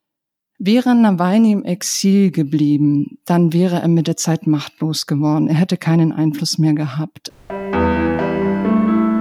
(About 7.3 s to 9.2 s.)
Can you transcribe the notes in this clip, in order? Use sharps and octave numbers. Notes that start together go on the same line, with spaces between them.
G3
E2
E3
G3
G2
A3
E4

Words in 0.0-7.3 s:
Wäre Nawalny im Exil geblieben, dann wäre er mit der Zeit machtlos geworden. Er hätte keinen Einfluss mehr gehabt.